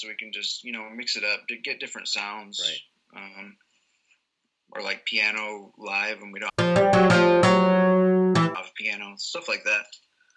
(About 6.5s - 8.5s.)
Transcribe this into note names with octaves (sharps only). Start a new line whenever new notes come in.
F3
G3
F#3
F3
F#3
E3